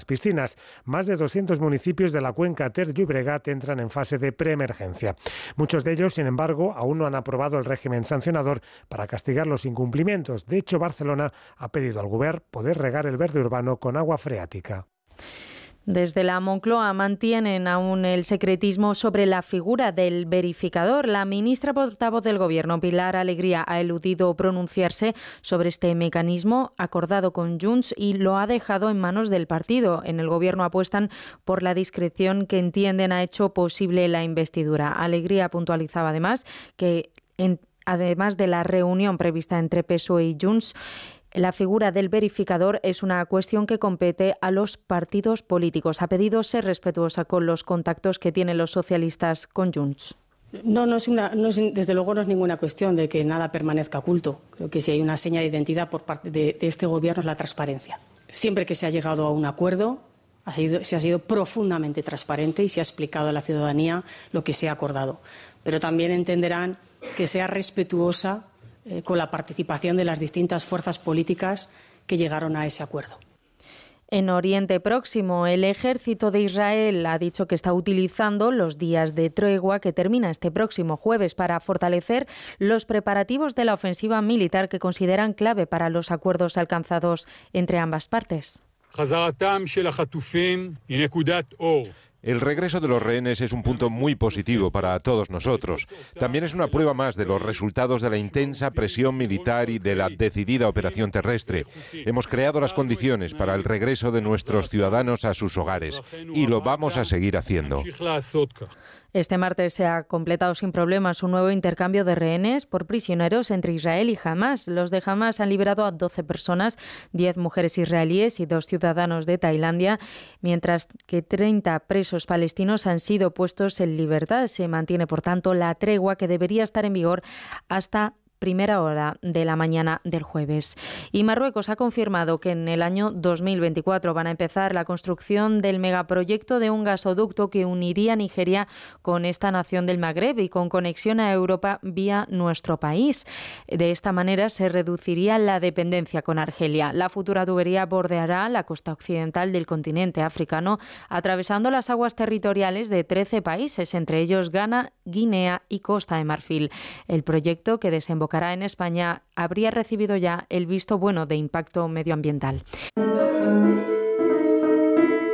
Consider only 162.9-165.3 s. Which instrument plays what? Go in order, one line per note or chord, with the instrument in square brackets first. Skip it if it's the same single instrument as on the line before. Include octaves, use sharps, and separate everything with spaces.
[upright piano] A3 [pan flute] D#5
[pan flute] C#5
[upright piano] D#4
[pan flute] B4
[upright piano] G#3 [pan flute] C#5
[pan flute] B4
[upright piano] E4 [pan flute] A4
[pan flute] B4
A4
[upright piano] E4
D#4
D#4
E4